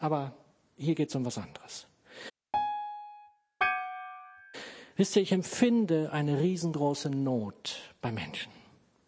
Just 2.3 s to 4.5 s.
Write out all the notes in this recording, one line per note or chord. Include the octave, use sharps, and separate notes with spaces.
G#5
F#5 D6 G6 G#6 C#7 D#7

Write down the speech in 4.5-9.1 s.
Wisst ihr, ich empfinde eine riesengroße Not bei Menschen.